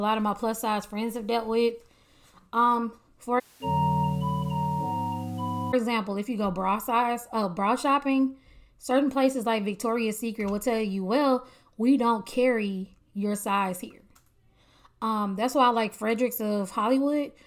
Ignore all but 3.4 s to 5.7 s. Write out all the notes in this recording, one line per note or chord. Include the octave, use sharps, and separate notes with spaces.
F2 D3 F#3 A#5
B5
A#5
G#2 F3 B3
B5